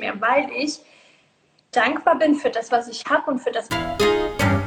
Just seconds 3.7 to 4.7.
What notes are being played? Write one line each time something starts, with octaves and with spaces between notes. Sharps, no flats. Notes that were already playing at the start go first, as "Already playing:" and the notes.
E2 E4 F5
D#4 F4 G#4
E2 G2 C#4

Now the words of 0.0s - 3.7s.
mehr, weil ich dankbar bin für das, was ich habe und für das,